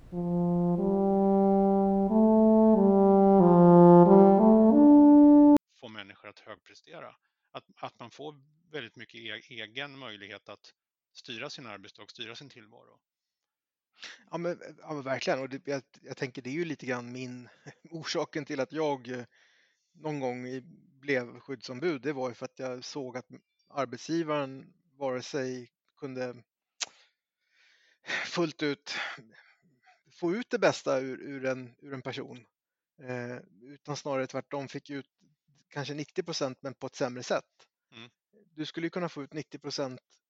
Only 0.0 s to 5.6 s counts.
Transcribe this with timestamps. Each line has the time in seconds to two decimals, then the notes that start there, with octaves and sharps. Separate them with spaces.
0.13 F3
0.79 G3
2.10 A3
2.75 G3
3.41 F3
4.06 G3
4.39 A3
4.72 D4